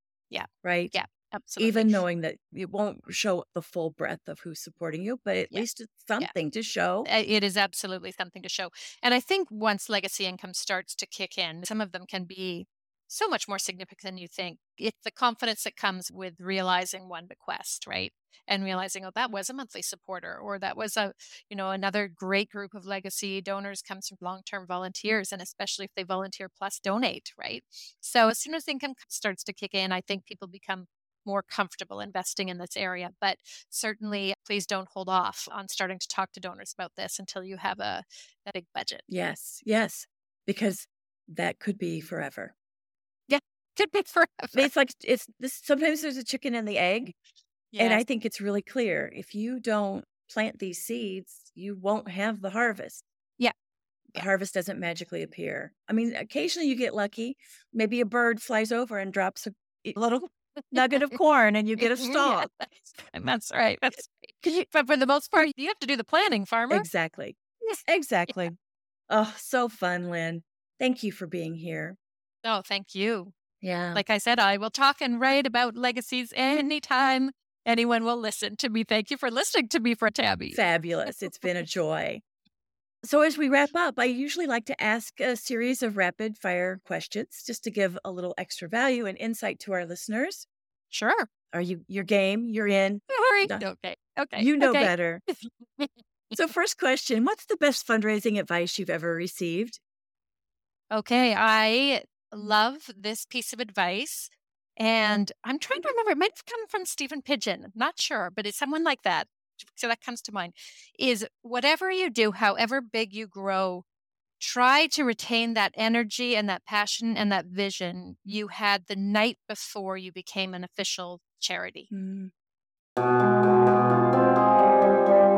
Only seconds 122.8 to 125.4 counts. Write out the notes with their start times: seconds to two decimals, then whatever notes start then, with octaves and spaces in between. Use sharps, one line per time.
122.97 B2
123.20 G#3
123.43 B2
123.67 B2
123.90 F4
124.13 C4
124.36 G#4
124.59 G3
124.82 G3
125.06 G3